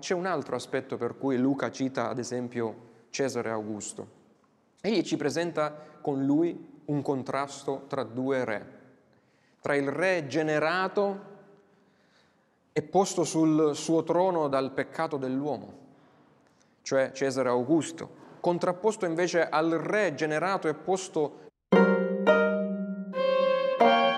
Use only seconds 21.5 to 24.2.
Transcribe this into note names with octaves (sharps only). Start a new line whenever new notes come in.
F#3 G3 A#4 C5
A#4 D#5
C5 C#5
A#3 C#5 F5 G5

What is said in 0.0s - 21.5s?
c'è un altro aspetto per cui Luca cita ad esempio Cesare Augusto. Egli ci presenta con lui un contrasto tra due re, tra il re generato e posto sul suo trono dal peccato dell'uomo, cioè Cesare Augusto, contrapposto invece al re generato e posto